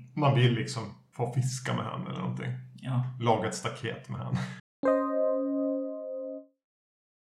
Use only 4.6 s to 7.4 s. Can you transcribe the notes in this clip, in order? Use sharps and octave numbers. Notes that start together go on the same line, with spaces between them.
C#4 C5 D#5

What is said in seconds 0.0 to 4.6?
Man vill liksom få fiska med han eller någonting. Ja. Laga ett staket med han.